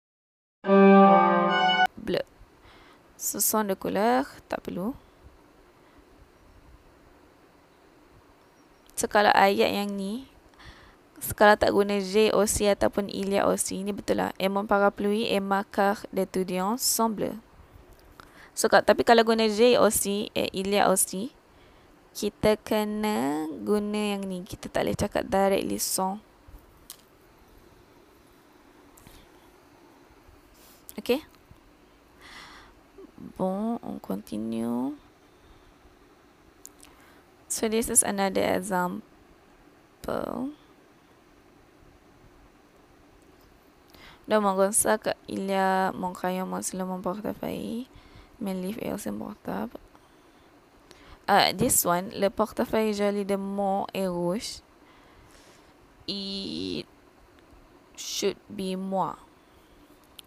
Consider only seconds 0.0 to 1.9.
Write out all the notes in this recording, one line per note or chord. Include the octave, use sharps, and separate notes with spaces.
G3
F3
F#5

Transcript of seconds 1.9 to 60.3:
bleue. Ce sont de couleur, tak perlu. So, kalau ayat yang ni, kalau tak guna J, OC ataupun Ilya OC, ni betul lah. Et mon parapluie et ma carte d'étudiant sont bleus. So, tapi kalau guna J, OC, et Ilya OC, kita kena guna yang ni. Kita tak boleh cakap directly song. Okay. Bon, on continue. So this is another example. Dans mon sac, il y a mon crayon, mon stylo, mon portefeuille, mes livres et aussi mon portable. Uh, this one, le portefeuille joli de Mon et Rouge, it should be moi.